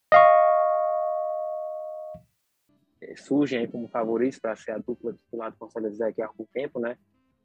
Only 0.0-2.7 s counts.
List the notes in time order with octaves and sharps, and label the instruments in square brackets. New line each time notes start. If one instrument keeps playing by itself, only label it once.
[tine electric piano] D#5 F5 C#6